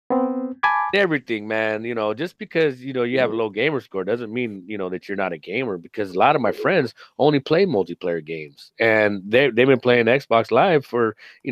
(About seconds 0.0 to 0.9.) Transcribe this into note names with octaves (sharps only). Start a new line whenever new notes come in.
B3 C4
G#5 A5 B5 D6 G#6